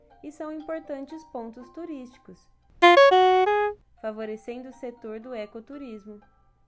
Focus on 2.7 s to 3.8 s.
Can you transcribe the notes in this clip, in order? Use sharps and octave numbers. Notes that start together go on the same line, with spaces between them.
F4
C#5
F#4
G#4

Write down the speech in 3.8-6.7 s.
favorecendo o setor do ecoturismo.